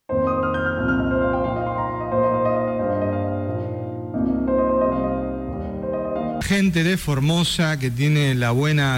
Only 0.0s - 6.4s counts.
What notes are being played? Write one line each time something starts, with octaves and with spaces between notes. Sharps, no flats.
F2 D#3 A#3 D#4 C5
D#6
F6
G6
F6
C2 A#2 F3 C4
F6
D#5
C5
F5
G5
A#2 F3 A#3 D#4 F5
D#5
C6
A#5
F5
D#5
A#2 A#3 D#4 C5
D#5
F5
D#5
D#5
F5
G2 G3 A#3 C5
D#5
D#5
F5
A#2 F3 D#4
C2 C3 F3 A#3 D#4
C5
D#5
C5
C2 C3 G3 D#4 D#5
F5
D#5
D#2 D#3 G3
C5
D#5
D#5
D#3 A#3 D#4 F5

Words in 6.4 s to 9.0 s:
gente de Formosa que tiene la buena